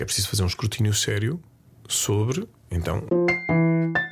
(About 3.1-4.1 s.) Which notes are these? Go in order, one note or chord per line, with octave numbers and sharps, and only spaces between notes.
F3
C7
E3
A6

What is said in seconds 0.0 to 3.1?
que é preciso fazer um escrutínio sério sobre então